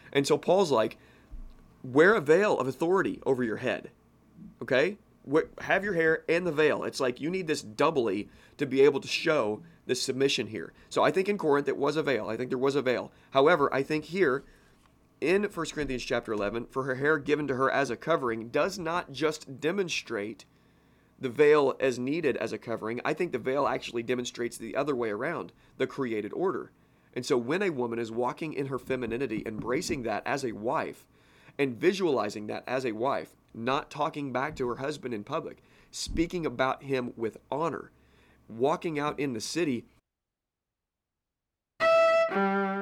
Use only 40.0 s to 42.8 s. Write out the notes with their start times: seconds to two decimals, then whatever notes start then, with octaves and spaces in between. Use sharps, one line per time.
41.81 E5
42.31 G3